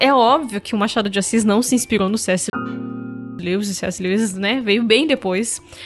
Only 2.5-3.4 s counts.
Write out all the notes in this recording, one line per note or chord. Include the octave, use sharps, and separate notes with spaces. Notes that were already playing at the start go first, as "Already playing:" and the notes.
A#2 G3 C4 D#6 F6